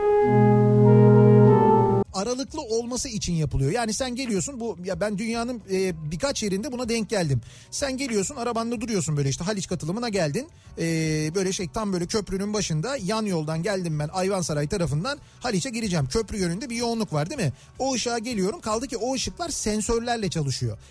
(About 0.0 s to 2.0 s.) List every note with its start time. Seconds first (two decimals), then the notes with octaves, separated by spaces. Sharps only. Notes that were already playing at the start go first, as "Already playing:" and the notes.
Already playing: G#4
0.24 B2 G#3
0.86 A#4
1.16 A#4
1.46 A#2 G3 A4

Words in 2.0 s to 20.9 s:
aralıklı olması için yapılıyor. Yani sen geliyorsun bu ya ben dünyanın e, birkaç yerinde buna denk geldim. Sen geliyorsun arabanda duruyorsun böyle işte Haliç katılımına geldin. E, böyle şey tam böyle köprünün başında yan yoldan geldim ben Ayvansaray tarafından Haliç'e gireceğim. Köprü yönünde bir yoğunluk var değil mi? O ışığa geliyorum. Kaldı ki o ışıklar sensörlerle çalışıyor.